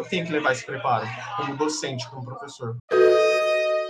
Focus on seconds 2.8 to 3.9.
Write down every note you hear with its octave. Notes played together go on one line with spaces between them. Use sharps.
F#4 A4 B4 D#5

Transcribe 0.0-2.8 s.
que tenho que levar esse preparo, como docente, como professor.